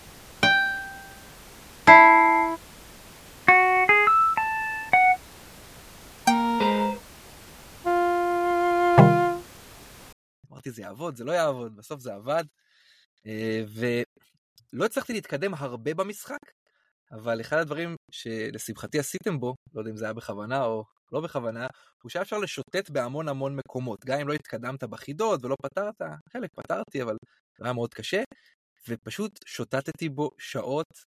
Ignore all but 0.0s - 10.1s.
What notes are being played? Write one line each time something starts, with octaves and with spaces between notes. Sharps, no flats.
G5
E4 A5 C7
F#4
G#4
E6
A5
F#5
A#3 A#4 G5
G#3 B4 C5 A#5
F4
C3 D#3 G3